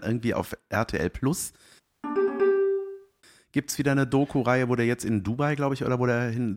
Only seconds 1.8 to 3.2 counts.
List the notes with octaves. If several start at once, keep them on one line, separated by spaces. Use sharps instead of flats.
D4
G4
C#4
G4